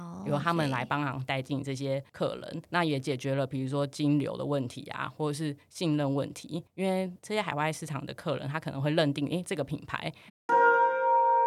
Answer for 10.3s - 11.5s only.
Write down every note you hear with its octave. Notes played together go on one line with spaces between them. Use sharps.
A#4 C5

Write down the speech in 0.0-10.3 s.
由他们来帮忙带进这些客人，那也解决了比如说金流的问题啊，或者是信任问题。因为这些海外市场的客人，他可能会认定，诶，这个品牌